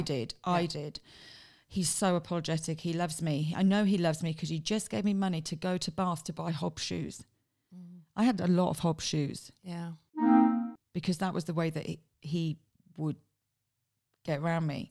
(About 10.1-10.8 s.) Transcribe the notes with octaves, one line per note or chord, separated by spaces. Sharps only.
A#3 C4 D#4